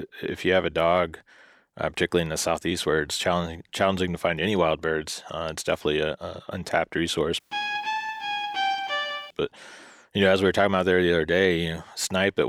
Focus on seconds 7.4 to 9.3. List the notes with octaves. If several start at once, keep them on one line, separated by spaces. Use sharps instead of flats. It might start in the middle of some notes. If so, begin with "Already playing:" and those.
G#5
A5
G#5
G5
D5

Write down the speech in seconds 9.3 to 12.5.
But you know, as we were talking about there the other day, you know, snipe at